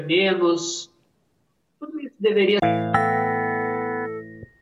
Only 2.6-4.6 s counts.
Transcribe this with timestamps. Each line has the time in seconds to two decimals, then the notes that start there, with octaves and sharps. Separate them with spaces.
2.62 A2 E3 F5
2.94 B3 A4 G5 E6 A#6